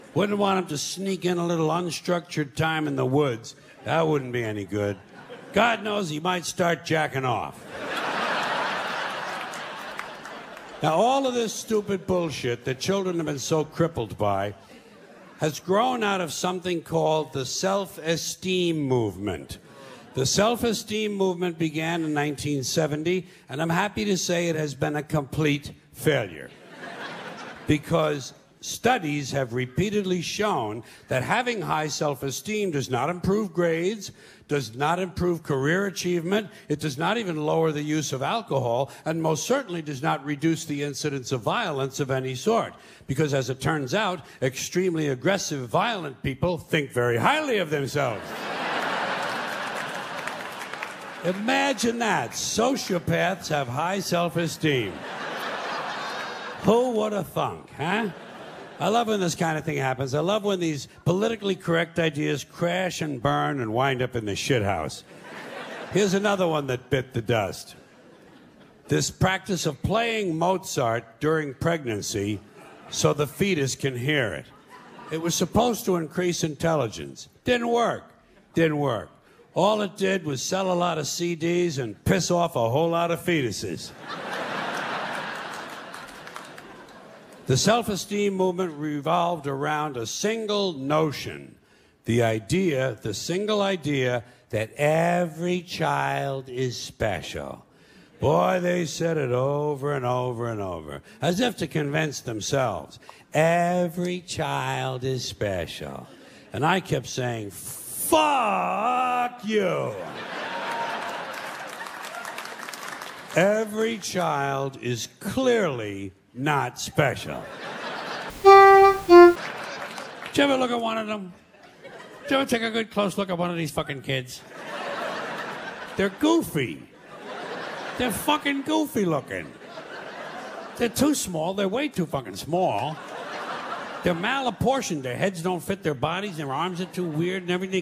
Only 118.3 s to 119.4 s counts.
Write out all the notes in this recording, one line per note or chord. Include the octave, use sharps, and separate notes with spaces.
G4
F4